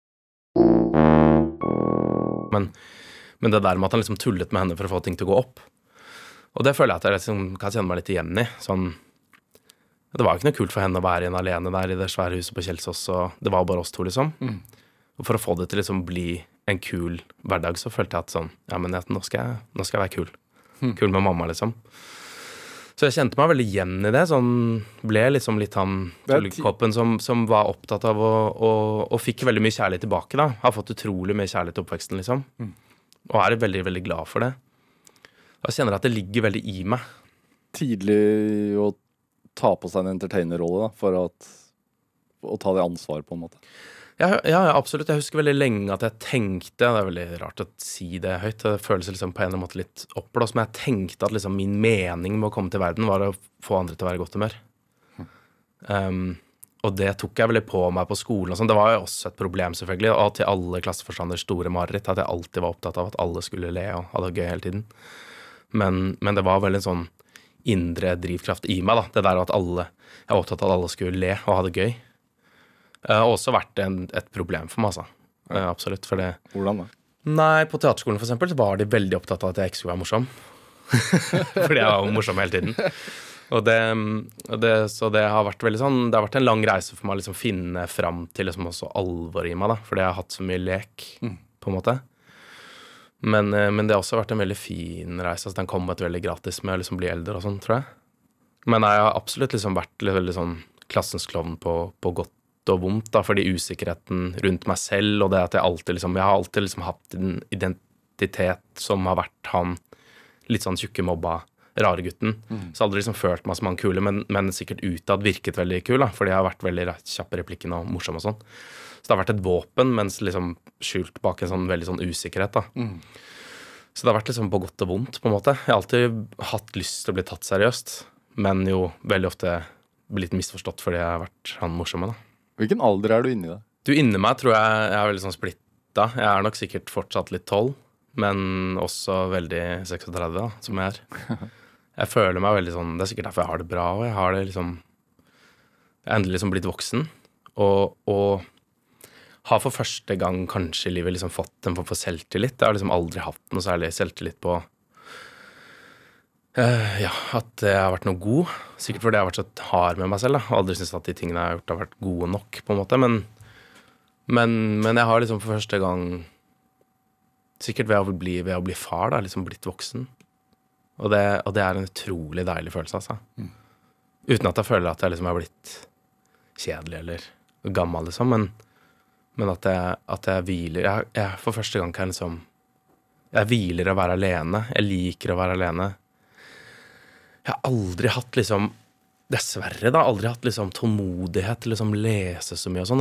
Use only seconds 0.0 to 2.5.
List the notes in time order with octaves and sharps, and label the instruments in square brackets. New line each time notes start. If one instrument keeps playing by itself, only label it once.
[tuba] A#1 [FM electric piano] E4 F4
[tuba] D#2
[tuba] E1 [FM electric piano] C#6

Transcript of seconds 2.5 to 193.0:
Men, men, det der med at han liksom tullet med henne for å få ting til å gå opp. Og det føler jeg at jeg liksom kan kjenne meg litt igjen i. sånn det var ikke noe kult for henne å være igjen alene der i det svære huset på Kjelsås, og det var bare oss to, liksom. Mm. Og for å få det til liksom bli en kul hverdag, så følte jeg at sånn Ja, men nå, skal jeg, nå skal jeg være kul. Kul med mamma, liksom. Så jeg kjente meg veldig igjen i det. Sånn ble liksom litt han tullkoppen som, som var opptatt av å og, og fikk veldig mye kjærlighet tilbake, da. Har fått utrolig mye kjærlighet i oppveksten, liksom. Og er veldig, veldig glad for det. Jeg kjenner at det ligger veldig i meg. Tidlig å ta på seg en entertainerrolle da, for at, å ta det ansvaret, på en måte. Ja, ja, absolutt. Jeg husker veldig lenge at jeg tenkte Det er veldig rart å si det høyt. Det føles liksom på en måte litt oppblåst, men jeg tenkte at liksom min mening med å komme til verden var å få andre til å være i godt humør. Um, og det tok jeg veldig på meg på skolen. sånn. Det var jo også et problem, selvfølgelig. Og til alle klasseforstanders store mareritt. At jeg alltid var opptatt av at alle skulle le og ha det gøy hele tiden. Men, men det var veldig en sånn indre drivkraft i meg, da. Det der at alle Jeg var opptatt av at alle skulle le og ha det gøy. Har også vært en, et problem for meg, altså. Eh, absolutt. For det Hvordan da? Nei, på teaterskolen for eksempel, så var de veldig opptatt av at jeg ikke skulle være morsom. Fordi jeg var jo morsom hele tiden. Og det, det, så det har vært veldig sånn Det har vært en lang reise for meg å liksom finne fram til liksom også alvoret i meg, da. Fordi jeg har hatt så mye lek, på en måte. Men, eh, men det har også vært en veldig fin reise. Altså, den kom et veldig gratis med å liksom bli eldre og sånn, tror jeg. Men jeg har absolutt liksom vært veldig sånn klassens klovn på, på godt og vondt, da, fordi usikkerheten rundt meg selv, og det at jeg alltid liksom Jeg har alltid liksom hatt en identitet som har vært han litt sånn tjukke mobba rare gutten. Så aldri liksom følt meg som han kule, men, men sikkert utad virket veldig kul, da, fordi jeg har vært veldig kjapp i replikken og morsom og sånn. Så det har vært et våpen, mens liksom skjult bak en sånn veldig sånn usikkerhet, da. Så det har vært liksom på godt og vondt, på en måte. Jeg har alltid hatt lyst til å bli tatt seriøst, men jo veldig ofte blitt misforstått fordi jeg har vært han morsomme, da. Hvilken alder er du inni det? Du, inni meg tror jeg jeg er veldig sånn splitta. Jeg er nok sikkert fortsatt litt tolv, men også veldig 36, da, som jeg er. Jeg føler meg veldig sånn Det er sikkert derfor jeg har det bra, og jeg har det liksom Jeg er endelig liksom blitt voksen, og, og har for første gang kanskje i livet liksom fått en form for selvtillit. Jeg har liksom aldri hatt noe særlig selvtillit på eh, ja, at jeg har vært noe god. Sikkert fordi jeg har vært så hard med meg selv. Da. Aldri syntes at de tingene jeg har gjort, har vært gode nok. på en måte, Men, men, men jeg har liksom for første gang Sikkert ved å bli, ved å bli far, da, liksom blitt voksen. Og det, og det er en utrolig deilig følelse, altså. Uten at jeg føler at jeg liksom er blitt kjedelig eller gammel, liksom. Men, men at, jeg, at jeg hviler jeg, jeg, For første gang kan jeg liksom Jeg hviler å være alene. Jeg liker å være alene. Jeg har aldri hatt liksom Dessverre, da. Aldri hatt liksom tålmodighet til å liksom lese så mye og sånn.